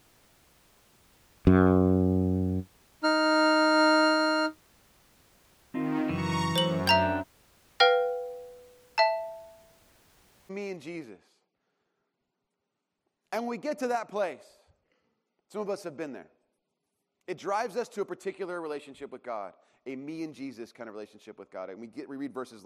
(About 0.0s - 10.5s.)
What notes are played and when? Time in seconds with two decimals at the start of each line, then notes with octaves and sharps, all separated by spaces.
1.47 F#2
3.03 D#4 F6
5.74 D#3 C4 D#4 F4
6.09 F#2 C#3 E3 F#3 A#5 C#6
6.56 F#2 F#3 A3 C5 F#7
6.87 D4 E5 G5 A#5 G6
7.80 B4 F5 G5 F6 A#6
8.98 E5 A5